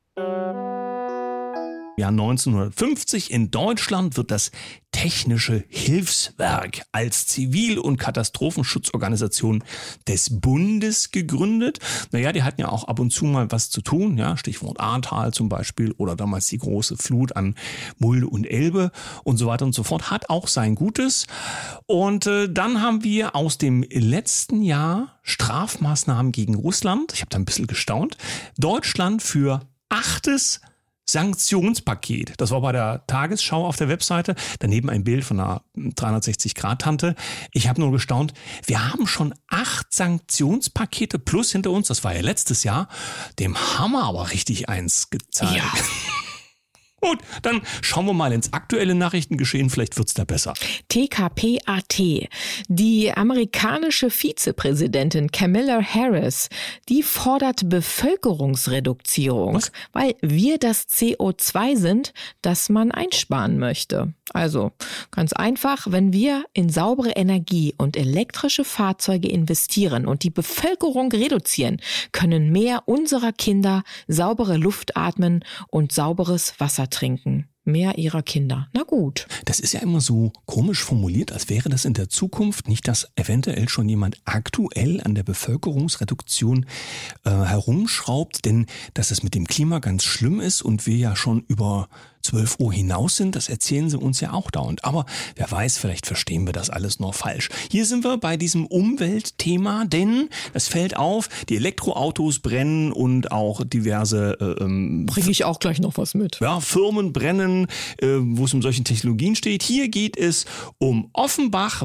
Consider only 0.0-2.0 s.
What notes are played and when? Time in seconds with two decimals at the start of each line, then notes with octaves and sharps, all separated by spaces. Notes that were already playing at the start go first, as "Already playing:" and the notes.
0.17 F#3 G3 F#5
0.54 B3
1.09 F#4
1.54 E4 G#5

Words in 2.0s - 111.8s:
Jahr 1950 in Deutschland wird das Technische Hilfswerk als Zivil- und Katastrophenschutzorganisation des Bundes gegründet. Naja, die hatten ja auch ab und zu mal was zu tun, ja, Stichwort Ahrtal zum Beispiel oder damals die große Flut an Mulde und Elbe und so weiter und so fort. Hat auch sein Gutes. Und äh, dann haben wir aus dem letzten Jahr Strafmaßnahmen gegen Russland. Ich habe da ein bisschen gestaunt. Deutschland für achtes Sanktionspaket. Das war bei der Tagesschau auf der Webseite. Daneben ein Bild von einer 360-Grad-Tante. Ich habe nur gestaunt, wir haben schon acht Sanktionspakete plus hinter uns. Das war ja letztes Jahr. Dem haben wir aber richtig eins gezeigt. Ja. Gut, dann schauen wir mal ins aktuelle Nachrichtengeschehen. Vielleicht wird's da besser. TKPAT. Die amerikanische Vizepräsidentin Camilla Harris, die fordert Bevölkerungsreduktion, Was? weil wir das CO2 sind, das man einsparen möchte. Also ganz einfach, wenn wir in saubere Energie und elektrische Fahrzeuge investieren und die Bevölkerung reduzieren, können mehr unserer Kinder saubere Luft atmen und sauberes Wasser trinken. Mehr ihrer Kinder. Na gut. Das ist ja immer so komisch formuliert, als wäre das in der Zukunft nicht, dass eventuell schon jemand aktuell an der Bevölkerungsreduktion äh, herumschraubt, denn dass es mit dem Klima ganz schlimm ist und wir ja schon über 12 Uhr hinaus sind, das erzählen sie uns ja auch dauernd. Aber wer weiß, vielleicht verstehen wir das alles noch falsch. Hier sind wir bei diesem Umweltthema, denn es fällt auf, die Elektroautos brennen und auch diverse äh, ähm, Bringe ich auch gleich noch was mit. ja, Firmen brennen, äh, wo es um solche Technologien steht. Hier geht es um Offenbach,